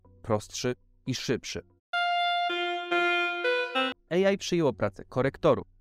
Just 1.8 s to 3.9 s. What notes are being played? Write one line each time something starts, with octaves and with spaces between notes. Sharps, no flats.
F5
F4
F4
B4
C4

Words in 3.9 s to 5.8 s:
AI przyjęło pracę korektorów.